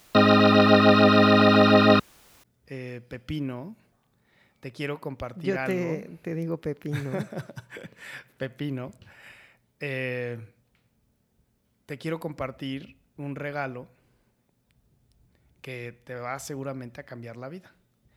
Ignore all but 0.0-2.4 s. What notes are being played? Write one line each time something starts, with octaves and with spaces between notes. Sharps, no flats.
G#2 G#3 C4 D#5 D#6 F6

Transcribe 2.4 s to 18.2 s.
eh, Pepino, te quiero compartir Yo algo. Te, te digo Pepino. Pepino. Eh, te quiero compartir un regalo que te va seguramente a cambiar la vida.